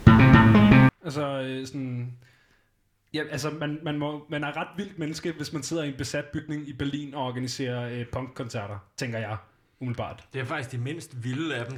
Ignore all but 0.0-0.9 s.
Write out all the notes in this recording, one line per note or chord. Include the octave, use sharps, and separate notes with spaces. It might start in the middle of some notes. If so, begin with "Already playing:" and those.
A2
C3
A2
G#3
C3